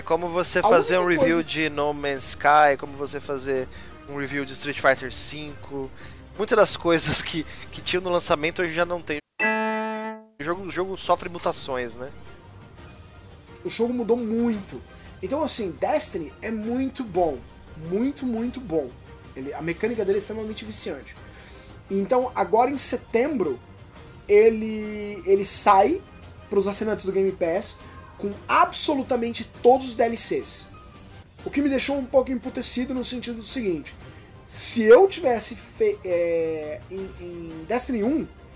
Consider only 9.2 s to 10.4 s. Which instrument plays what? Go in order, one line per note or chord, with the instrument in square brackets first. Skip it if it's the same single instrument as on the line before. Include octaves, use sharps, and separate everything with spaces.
[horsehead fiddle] A3 [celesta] G#6 B6 E7